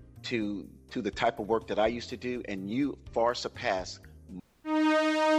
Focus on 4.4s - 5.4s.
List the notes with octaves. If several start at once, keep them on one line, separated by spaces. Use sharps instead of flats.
D#4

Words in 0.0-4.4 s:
to to the type of work that I used to do, and you far surpass,